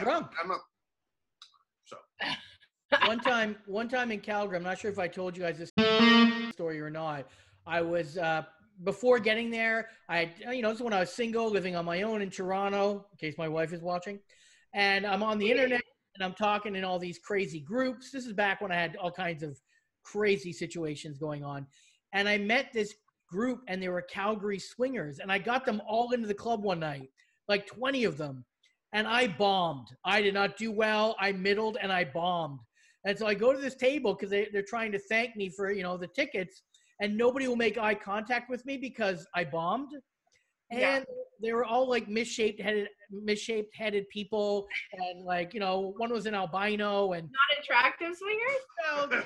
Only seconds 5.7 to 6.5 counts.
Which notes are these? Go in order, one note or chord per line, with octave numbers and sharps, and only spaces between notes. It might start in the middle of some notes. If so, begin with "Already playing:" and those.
A3
A#3